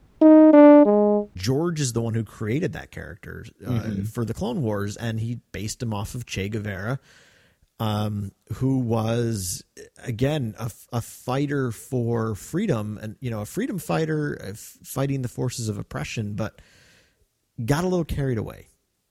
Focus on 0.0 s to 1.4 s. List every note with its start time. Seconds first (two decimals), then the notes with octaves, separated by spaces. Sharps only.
0.21 D#4
0.53 D4
0.85 G#3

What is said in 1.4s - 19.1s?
George is the one who created that character uh, for the Clone Wars, and he based him off of Che Guevara, um, who was again a, a fighter for freedom, and you know a freedom fighter uh, f- fighting the forces of oppression, but got a little carried away,